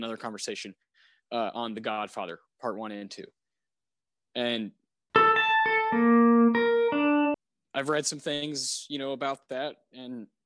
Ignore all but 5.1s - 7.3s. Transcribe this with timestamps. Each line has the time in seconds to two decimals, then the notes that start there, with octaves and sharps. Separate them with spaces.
5.16 A4
5.36 A5
5.66 A4
5.92 A#3
6.55 A#4
6.92 D4